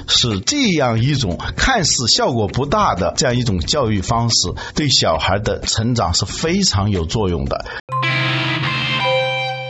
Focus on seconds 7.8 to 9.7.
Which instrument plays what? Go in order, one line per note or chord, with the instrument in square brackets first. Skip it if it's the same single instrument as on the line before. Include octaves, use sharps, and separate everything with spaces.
[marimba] C3 C6
[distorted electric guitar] D#3 E4
D2 C5
[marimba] C5 B5 [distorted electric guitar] G5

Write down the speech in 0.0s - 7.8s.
是这样一种看似效果不大的这样一种教育方式，对小孩的成长是非常有作用的。